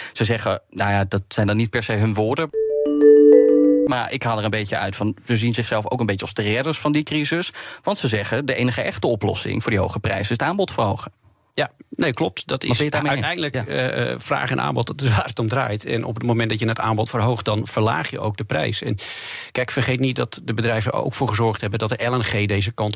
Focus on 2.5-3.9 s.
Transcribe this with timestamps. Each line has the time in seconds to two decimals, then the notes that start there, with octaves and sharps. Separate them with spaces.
2.54 A4
2.70 D5
2.86 D4
3.01 A4
3.17 D4
3.32 B4
3.49 D4
3.64 B4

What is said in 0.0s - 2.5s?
Ze zeggen, nou ja, dat zijn dan niet per se hun woorden.